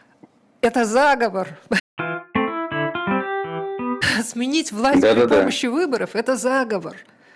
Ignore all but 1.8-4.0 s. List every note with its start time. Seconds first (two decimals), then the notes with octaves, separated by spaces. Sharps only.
1.99 E3 F4
2.35 A3 C4
2.48 E4
2.72 D3 E4
2.95 F4
3.07 G3 C4
3.20 G4
3.44 E3
3.79 B3